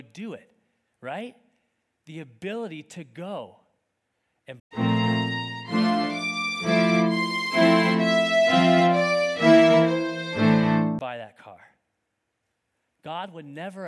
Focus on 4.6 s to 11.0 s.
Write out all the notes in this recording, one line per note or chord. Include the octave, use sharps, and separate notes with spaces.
A#2 F3 A3 C4 A#5
F3 A3 D4 F4 C6
D6
F3 A3 E4
C6
F3 A3 C4 E4
E5
F3 C4 F4
D5
E3 A#3 E4 E5
C5
A2 E3 A3 D4